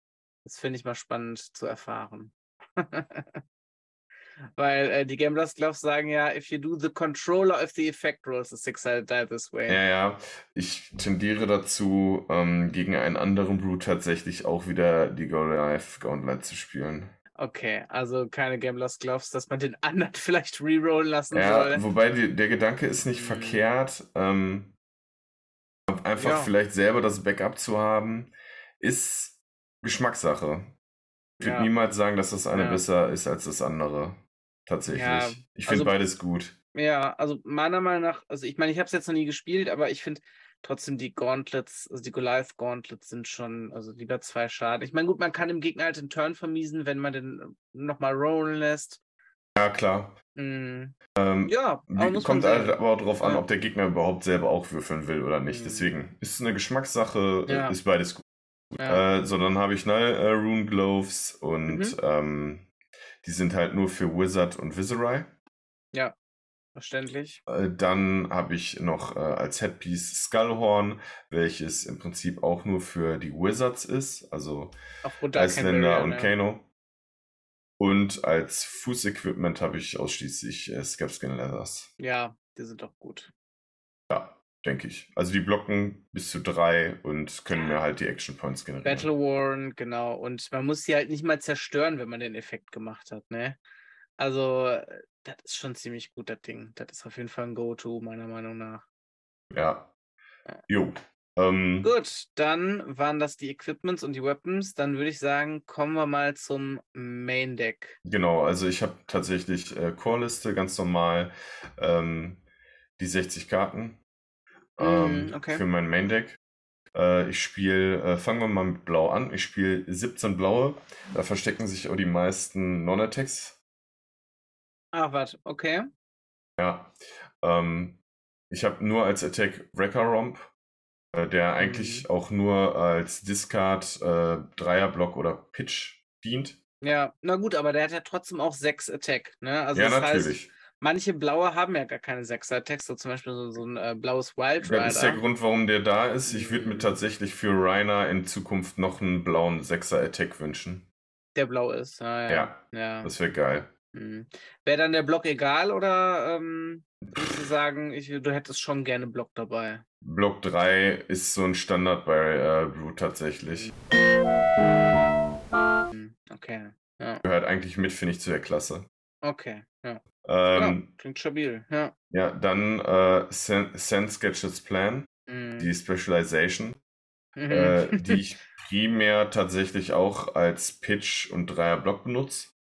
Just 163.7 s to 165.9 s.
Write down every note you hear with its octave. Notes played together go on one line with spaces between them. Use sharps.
F3 A#3 C5 A#6 G7
E5 F#5
D#3 G#3
D2 A#5
A3 F4 D6 F6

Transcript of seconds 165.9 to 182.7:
Mhm. Okay. Ja. Gehört eigentlich mit, finde ich, zu der Klasse. Okay, ja. Ähm, ja klingt stabil, ja. Ja, dann äh, Send Sketches Plan, mhm. die Specialization, mhm. äh, die ich primär tatsächlich auch als Pitch und Dreier Block benutze.